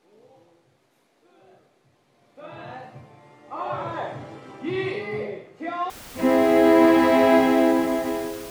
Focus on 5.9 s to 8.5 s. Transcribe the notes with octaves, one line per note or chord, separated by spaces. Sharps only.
C4 E4 G#4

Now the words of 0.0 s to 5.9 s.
二一，挑